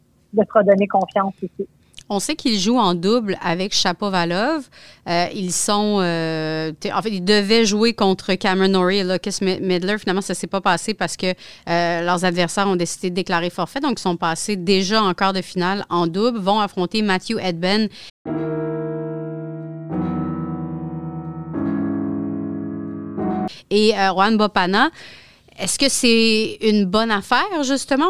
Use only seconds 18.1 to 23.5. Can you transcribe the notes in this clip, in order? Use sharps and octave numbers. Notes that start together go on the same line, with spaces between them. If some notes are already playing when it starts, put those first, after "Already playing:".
D#3 A#3 E4
E2 D#3 F#3 B3
G#2 E3 G#3 C#4
F#2 E3 G#3 D#4 F#4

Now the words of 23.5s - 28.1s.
et Juan Bopana. Est-ce que c'est une bonne affaire, justement?